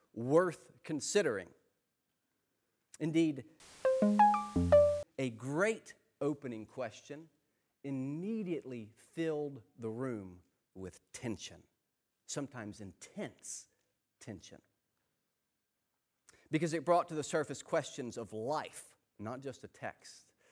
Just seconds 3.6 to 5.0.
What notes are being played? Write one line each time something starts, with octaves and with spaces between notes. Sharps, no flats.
C5
G#3
G#5
D6
F2
D5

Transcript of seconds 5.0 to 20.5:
a great opening question immediately filled the room with tension, sometimes intense tension. Because it brought to the surface questions of life, not just a text,